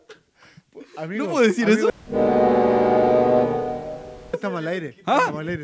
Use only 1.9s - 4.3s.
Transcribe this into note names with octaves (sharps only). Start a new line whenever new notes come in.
D#2 B2 D3 D#3 G#3 B3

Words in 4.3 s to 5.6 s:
Estamos al aire. ah, Estamos al aire.